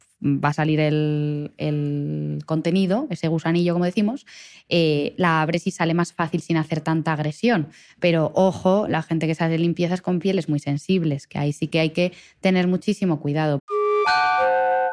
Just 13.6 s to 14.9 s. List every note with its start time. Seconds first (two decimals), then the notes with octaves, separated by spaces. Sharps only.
13.71 G#4 D6
14.06 F#5 A5 F#6 G6
14.38 C5